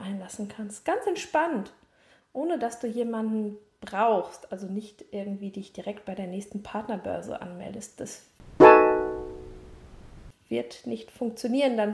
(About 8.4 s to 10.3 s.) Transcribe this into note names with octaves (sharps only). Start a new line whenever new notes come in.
D#4 F#4 A4 B4 G#5 A5